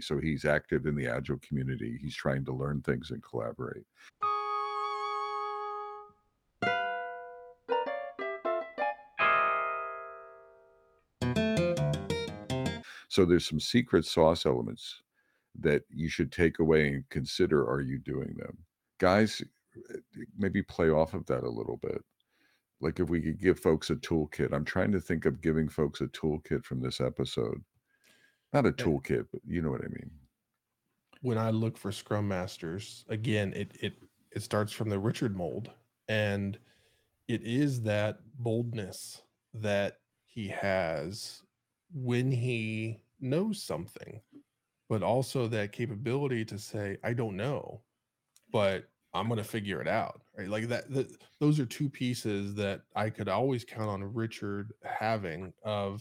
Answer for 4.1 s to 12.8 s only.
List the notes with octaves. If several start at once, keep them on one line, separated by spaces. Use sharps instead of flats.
G#4 C#6 D#6
B4 F5
A#4 B4 D5 A#5
C#5 D5 F5
G4 E5
F4 A4 E5 F5
E5
D5 F5 F#5 G#5
G4 A#4 C5 D#5 E5 G#5
B2
A3
F3
D2
G2
A#4
G#2
C3
A#3